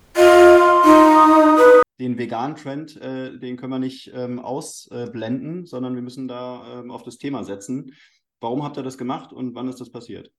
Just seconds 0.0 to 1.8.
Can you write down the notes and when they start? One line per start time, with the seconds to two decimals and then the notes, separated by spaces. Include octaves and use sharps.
0.17 F4 D#5
0.59 C6
0.84 D#4
1.15 D#6
1.57 B4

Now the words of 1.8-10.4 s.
den veganen Trend, äh, den können wir nicht ähm, ausblenden, sondern wir müssen da ähm, auf das Thema setzen. Warum habt ihr das gemacht und wann ist das passiert?